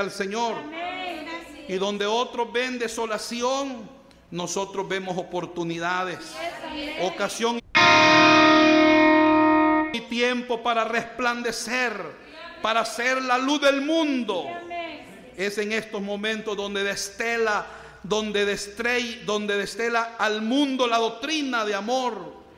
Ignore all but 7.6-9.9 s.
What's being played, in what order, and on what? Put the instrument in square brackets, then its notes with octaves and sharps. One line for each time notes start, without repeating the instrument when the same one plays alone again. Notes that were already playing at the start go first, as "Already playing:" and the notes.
[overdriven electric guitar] D#4 F4